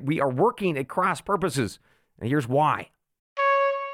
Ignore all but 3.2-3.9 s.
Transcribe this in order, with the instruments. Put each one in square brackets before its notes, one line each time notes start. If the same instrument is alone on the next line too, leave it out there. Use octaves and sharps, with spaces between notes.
[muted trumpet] C#5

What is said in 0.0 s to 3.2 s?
We are working at cross purposes. And here's why.